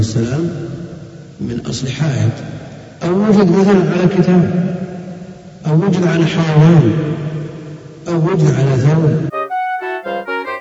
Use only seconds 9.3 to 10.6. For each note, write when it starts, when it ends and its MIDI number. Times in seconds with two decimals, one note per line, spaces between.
9.33 9.43 49
9.33 9.43 67
9.33 9.43 75
9.50 9.76 78
9.81 9.97 64
9.81 9.97 66
9.81 9.97 69
9.81 9.97 78
10.04 10.20 37
10.04 10.20 53
10.04 10.20 55
10.04 10.20 72
10.04 10.20 77
10.27 10.42 61
10.27 10.42 66
10.27 10.42 70
10.45 10.55 42
10.45 10.55 63
10.45 10.55 67
10.45 10.55 72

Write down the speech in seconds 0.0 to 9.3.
والسلام من أصل حائط. أو وجد مثلا على كتاب. أو وجد على حيوان. أو وجد على ثوب.